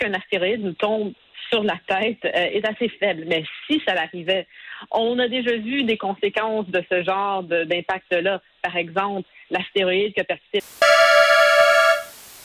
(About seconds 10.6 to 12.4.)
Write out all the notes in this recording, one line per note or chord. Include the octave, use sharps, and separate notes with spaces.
D5 E5 F6 G#6 C#7